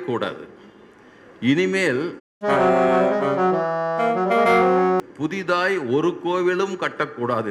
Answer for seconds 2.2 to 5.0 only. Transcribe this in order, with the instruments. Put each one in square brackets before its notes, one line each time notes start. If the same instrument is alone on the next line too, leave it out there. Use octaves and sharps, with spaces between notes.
[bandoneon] G#3
[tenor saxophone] C#3 [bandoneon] G3
[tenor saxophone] C3 [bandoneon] F#3
[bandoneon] F#3
F#3
G3
G#3
[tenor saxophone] C#3 [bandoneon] G3
[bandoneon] F#3
E3
[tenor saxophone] A#3
[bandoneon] F#3
G3
[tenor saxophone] A#3
[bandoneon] G#3
[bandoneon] F#3 [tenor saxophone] A#3
[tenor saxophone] C4
C#4